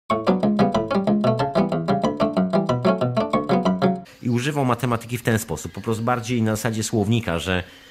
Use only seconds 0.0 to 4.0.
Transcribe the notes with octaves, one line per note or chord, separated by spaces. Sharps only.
A2 C#6
F#3 B3 D4
C#2
C#3 G3 B3
A2 B5
G3 C#4
C#2
B2 A3
C#3 A5
E3 G3 B3
E2
C#3 G3
D2 B5
D3 A3 D4
F#2
E3 G3
B2 B5
F#3 A3 C#4
B2
A3 D4
D2 C#6
C#3 F#3 B3
F#2 B5
C#3 F#3